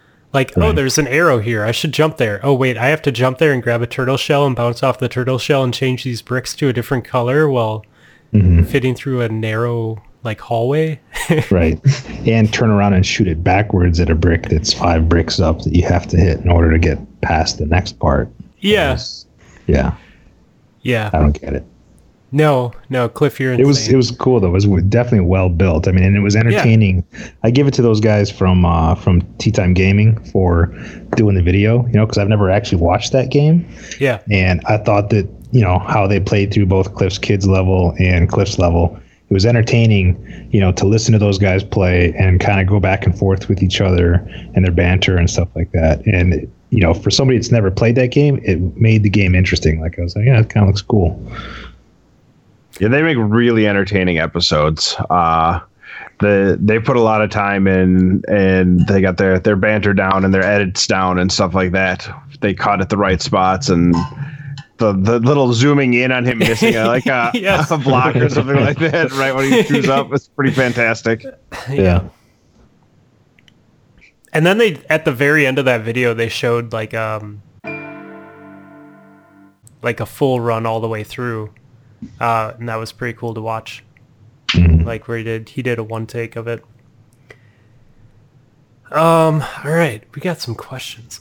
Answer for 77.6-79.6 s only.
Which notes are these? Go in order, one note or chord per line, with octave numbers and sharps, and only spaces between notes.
G2 D3 E4 D7